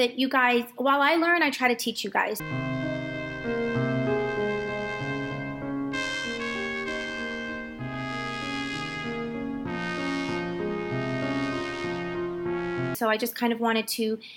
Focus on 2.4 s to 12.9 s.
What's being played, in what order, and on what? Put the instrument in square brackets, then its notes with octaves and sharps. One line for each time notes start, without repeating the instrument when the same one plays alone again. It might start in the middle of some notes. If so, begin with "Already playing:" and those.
Already playing: [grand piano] D#3 [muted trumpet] C5
[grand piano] C3
D#4
D#4
A#3
C3
G#4
G#3
G#3
C#3
C#3
C#4
[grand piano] D#4 [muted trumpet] C5
[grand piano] A#3
[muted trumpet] C#5
[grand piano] G4
[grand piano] D#4 [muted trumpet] C5
[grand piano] A#3
D#4
[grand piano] C3 [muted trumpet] G#4
[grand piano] A#3
C#4
D#3
A#3
C#4
[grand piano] F3 [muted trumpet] D#4
[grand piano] C#4
F3
[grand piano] G#3 [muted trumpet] D#4
[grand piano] C3
C#4
F4
F3
F4
[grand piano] F3 [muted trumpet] C#4
[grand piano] C3